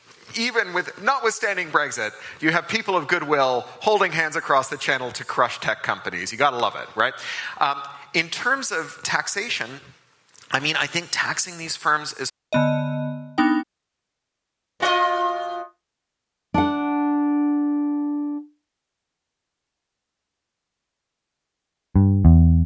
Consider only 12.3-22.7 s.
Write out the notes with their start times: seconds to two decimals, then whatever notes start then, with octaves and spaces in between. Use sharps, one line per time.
12.53 D3 B3 D#5
13.38 B3 D4 D#4 G5
14.80 B2 F4 D#5
16.54 D4 F#5
21.96 G2
22.25 E2